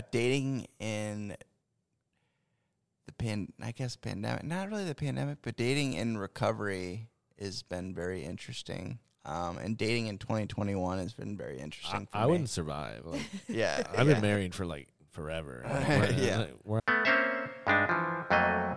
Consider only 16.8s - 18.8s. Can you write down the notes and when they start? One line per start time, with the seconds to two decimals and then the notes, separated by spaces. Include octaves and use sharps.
16.88 A3 B3
17.05 A#3 C4 C#4 C5 C#5 E5
17.67 G2 G#3 D4 D#4
17.89 E3 F3
18.30 F2 F#3 A3 A#3 D#5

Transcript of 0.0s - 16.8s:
dating in the pan, I guess pandemic, not really the pandemic, but dating in recovery has been very interesting. Um, and dating in 2021 has been very interesting I, for I me. wouldn't survive. Like, Yeah, I've yeah. been married for like forever. Like, we're, Yeah. we're